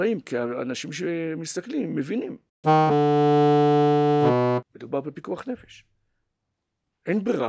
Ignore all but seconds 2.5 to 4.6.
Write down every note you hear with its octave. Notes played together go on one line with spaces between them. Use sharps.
D#3
D3
B2